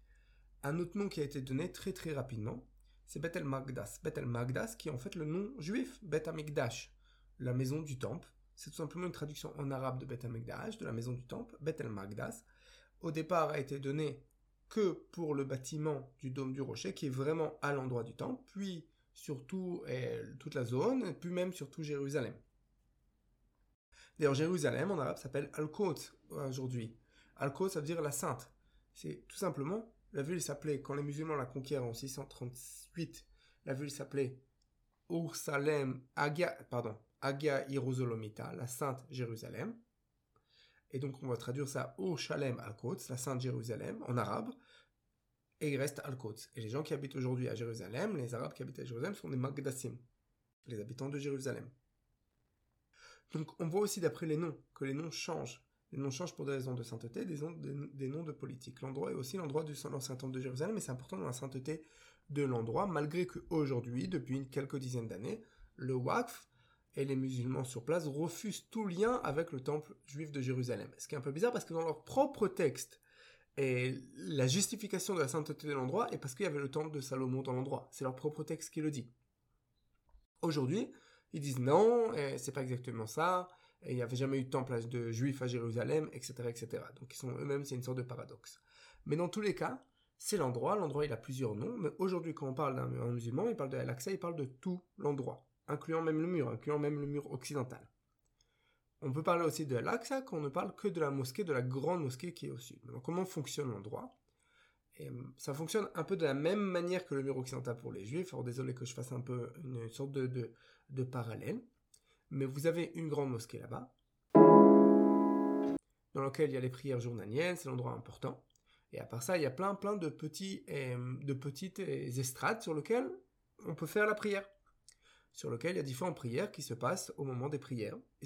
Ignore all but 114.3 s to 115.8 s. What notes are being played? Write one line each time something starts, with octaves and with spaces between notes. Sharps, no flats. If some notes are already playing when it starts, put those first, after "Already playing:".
E3 G#3 C#4 E4 F4